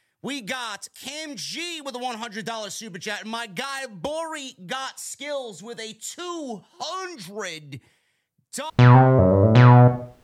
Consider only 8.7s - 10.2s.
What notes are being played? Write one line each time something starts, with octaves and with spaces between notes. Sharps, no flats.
B2
C3
F#2
G2
A2
B2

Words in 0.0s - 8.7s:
We got Cam G with a $100 super chat. My guy Bori got skills with a $200